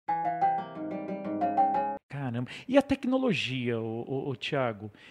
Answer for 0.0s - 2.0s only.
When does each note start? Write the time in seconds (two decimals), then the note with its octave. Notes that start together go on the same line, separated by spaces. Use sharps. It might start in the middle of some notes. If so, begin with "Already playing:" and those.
0.08 E3 G#5
0.25 E3 F5
0.41 C3 G5
0.58 A#3
0.75 G#2
0.91 G3
1.08 G3
1.24 G#2
1.41 C#3 F5
1.57 C#3 G5
1.74 C#3 G#5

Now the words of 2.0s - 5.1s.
Caramba. E a tecnologia, o, o, Tiago?